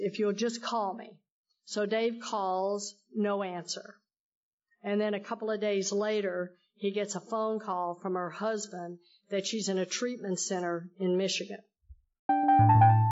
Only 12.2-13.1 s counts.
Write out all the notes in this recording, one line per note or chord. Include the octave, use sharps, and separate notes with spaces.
D4 G5
D4
G5
A2
A5
A2
G5
A5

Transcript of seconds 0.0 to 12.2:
if you'll just call me. So Dave calls, no answer. And then a couple of days later, he gets a phone call from her husband that she's in a treatment center in Michigan.